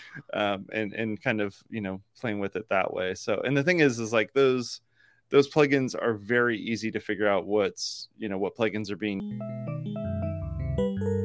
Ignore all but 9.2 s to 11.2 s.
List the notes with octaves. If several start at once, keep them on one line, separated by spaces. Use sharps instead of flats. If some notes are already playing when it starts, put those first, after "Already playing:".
Already playing: G#3
B2
E5
B2
D#3 D5
G#3
E5
F#2
D#3 E5
C#2
C3
G3 B4
G2 A4
A#4